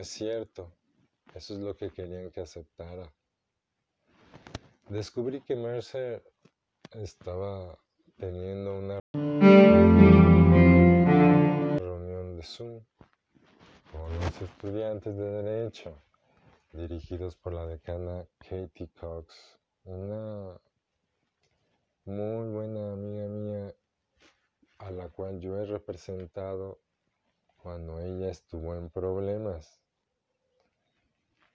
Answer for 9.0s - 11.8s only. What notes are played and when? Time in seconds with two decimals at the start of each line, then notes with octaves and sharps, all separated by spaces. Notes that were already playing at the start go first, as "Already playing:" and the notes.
9.14 D3
9.41 G3 A3
9.70 F2
9.96 E3 G3
10.24 F2
10.51 F3 C4
10.79 F4
11.07 D3 F3
11.33 D3
11.62 D4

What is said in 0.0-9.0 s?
es cierto. Eso es lo que querían que aceptara. Descubrí que Mercer estaba teniendo una